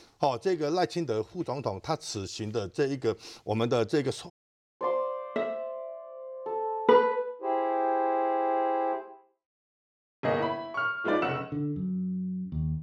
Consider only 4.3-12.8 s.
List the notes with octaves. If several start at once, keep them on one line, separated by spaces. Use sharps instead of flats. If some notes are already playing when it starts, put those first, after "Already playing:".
C5 D5 C6
E5
A4
B4
E4 G4 G#4 C5
G1 A#3 G#4 D#5
E4 B5
C#6 F6
F3 G#3 B3 D#4 D5
F1 C#3 F#5 E6 E7
D3
F#2
D#2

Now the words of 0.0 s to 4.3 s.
哦，这个赖清德副总统他此行的这一个我们的这个